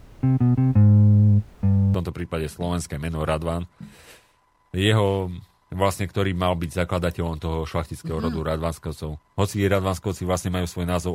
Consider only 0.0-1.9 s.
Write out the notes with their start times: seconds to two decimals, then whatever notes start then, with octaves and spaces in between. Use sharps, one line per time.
0.23 C3
0.40 B2
0.58 C3
0.75 G#2
1.63 G2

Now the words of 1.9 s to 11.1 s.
tomto prípade slovenské meno Radvan. Jeho vlastne, ktorý mal byť zakladateľom toho šlachtického mm. rodu Radvanskovcov. Hoci Radvanskovci vlastne majú svoj názov